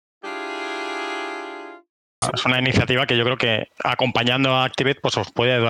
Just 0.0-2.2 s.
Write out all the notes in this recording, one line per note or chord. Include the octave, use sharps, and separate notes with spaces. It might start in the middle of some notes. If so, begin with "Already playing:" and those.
D4 E4 F4 G4 G#4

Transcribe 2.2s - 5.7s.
una, iniciativa que yo creo que acompañando a Activate pues os puede